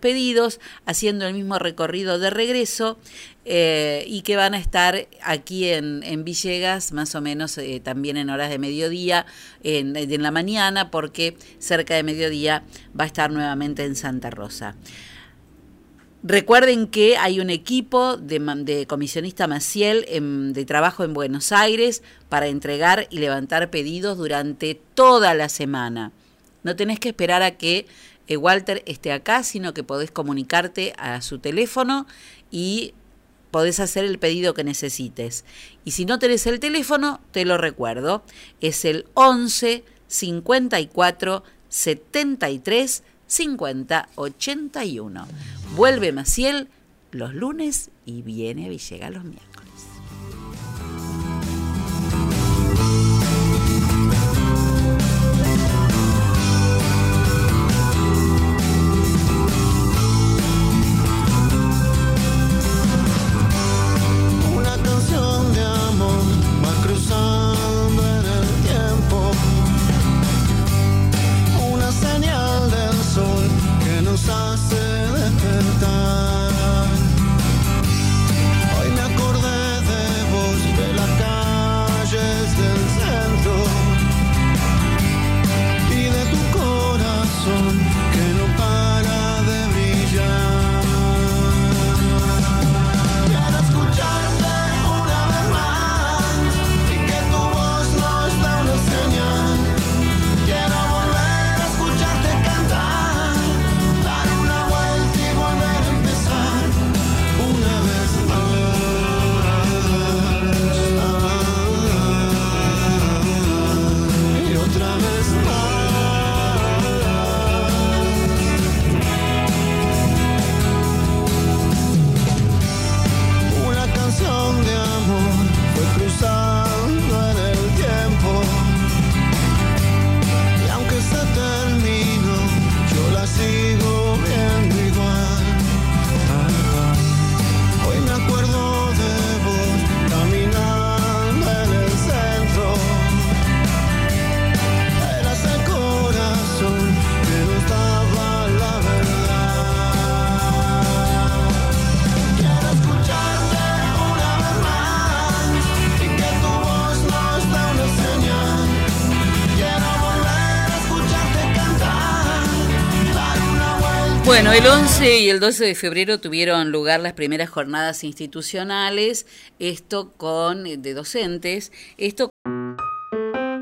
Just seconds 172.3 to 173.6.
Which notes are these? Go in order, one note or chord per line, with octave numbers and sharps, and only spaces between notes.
B2
D#6
A3
C4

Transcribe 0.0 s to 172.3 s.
pedidos, haciendo el mismo recorrido de regreso eh, y que van a estar aquí en, en Villegas, más o menos eh, también en horas de mediodía, en, en la mañana, porque cerca de mediodía va a estar nuevamente en Santa Rosa. Recuerden que hay un equipo de, comisionista Maciel en- de trabajo en Buenos Aires para entregar y levantar pedidos durante toda la semana. No tenés que esperar a que eh, Walter esté acá, sino que podés comunicarte a su teléfono y podés hacer el pedido que necesites. Y si no tenés el teléfono, te lo recuerdo, es el 11 54 73 50 81. Vuelve Maciel los lunes y viene Villegas los miércoles. 11 y el 12 de febrero tuvieron lugar las primeras jornadas institucionales, esto con de docentes, esto